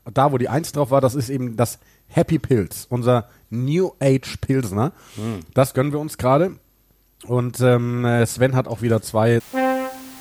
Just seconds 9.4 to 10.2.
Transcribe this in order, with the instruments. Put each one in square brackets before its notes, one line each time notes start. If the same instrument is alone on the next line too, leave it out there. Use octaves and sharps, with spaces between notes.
[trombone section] C4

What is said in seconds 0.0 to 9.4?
da wo die Eins drauf war, das ist eben das Happy Pills, unser New Age Pilsner. Das gönnen wir uns gerade. Und ähm, äh, Sven hat auch wieder zwei